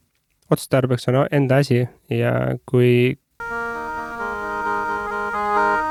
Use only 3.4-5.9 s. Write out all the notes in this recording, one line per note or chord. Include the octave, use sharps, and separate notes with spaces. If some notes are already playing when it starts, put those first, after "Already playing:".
Already playing: A#4
A#3
D#4
A#3
G#3 A#4
D#4
G#3
G#3
G#4
G#3 A#4
G#3 G#4
D#4 A#4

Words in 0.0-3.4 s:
otstarbeks on enda asi ja kui,